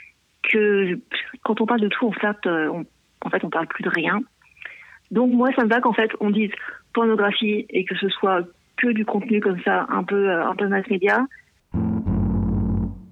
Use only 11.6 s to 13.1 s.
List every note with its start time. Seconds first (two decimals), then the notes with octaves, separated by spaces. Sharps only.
11.74 F2 A2
12.06 G1 F#2 A2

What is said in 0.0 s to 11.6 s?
que quand on parle de tout en fait euh, on, en fait on parle plus de rien. Donc moi ça me va qu'en fait on dise pornographie et que ce soit que du contenu comme ça un peu euh, un peu mass média